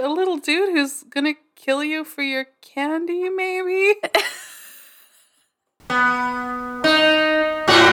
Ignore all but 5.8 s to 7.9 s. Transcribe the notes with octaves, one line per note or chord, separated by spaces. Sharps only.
B3
D#4
A2 F#4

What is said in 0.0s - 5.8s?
a little dude who's gonna kill you for your candy, maybe?